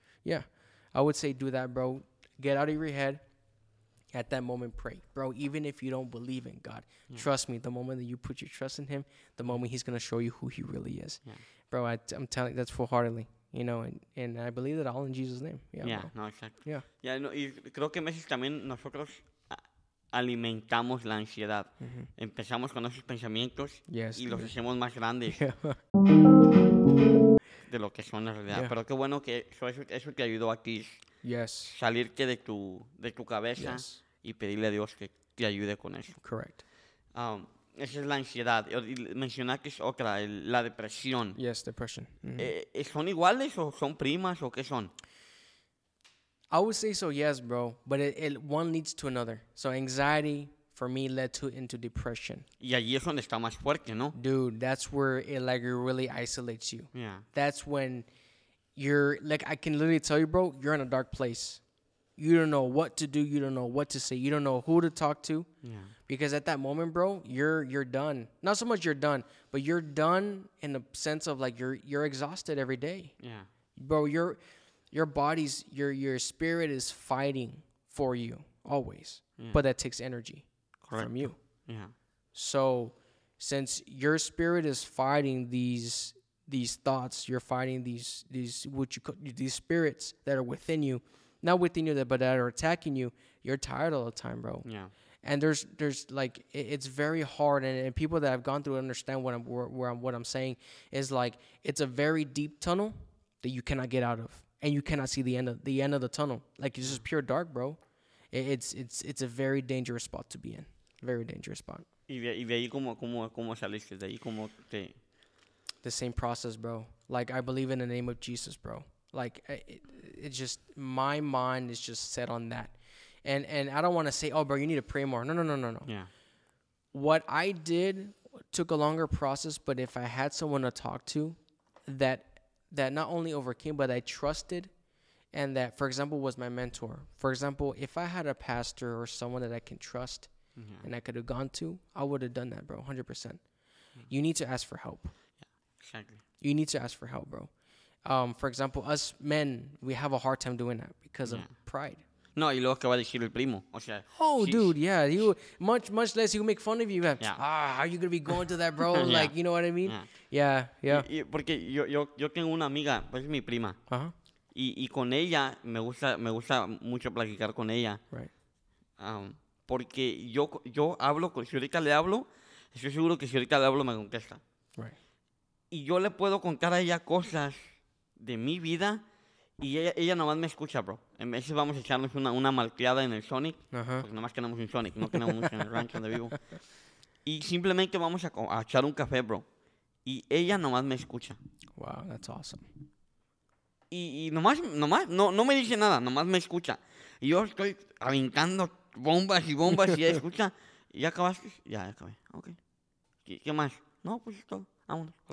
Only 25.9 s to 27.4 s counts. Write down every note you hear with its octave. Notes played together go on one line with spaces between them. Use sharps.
G3
D#3
C4
A#3
F#3
A#3
C#3
A3
A3